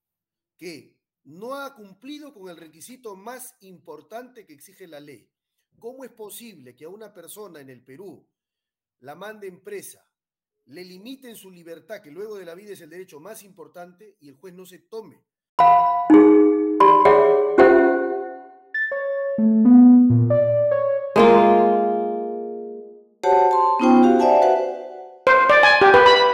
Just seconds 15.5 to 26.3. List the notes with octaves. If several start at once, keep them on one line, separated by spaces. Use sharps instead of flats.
F5 B5
D#4 G#4
G4 D5 B5 C6
G#4 C#5 D5 E5 F#5
C#4 F4 G4 C5 E5 F#5
A6
C#5
A3
B3
A#2
D5
C#5
G#3 A#3 F4
F#4 G4 C5 C#5 F#5 A5
A5 C6
B3 C#4 D#4 F4 C5 G5
F#4 G4 F5
C5 D5 E5 F#5 G#5 A5
F#4 B4 C5 F#5
C5
D5
G#5
G4
B4
B5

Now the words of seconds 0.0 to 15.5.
que no ha cumplido con el requisito más importante que exige la ley. ¿Cómo es posible que a una persona en el Perú la mande empresa, le limiten su libertad, que luego de la vida es el derecho más importante, y el juez no se tome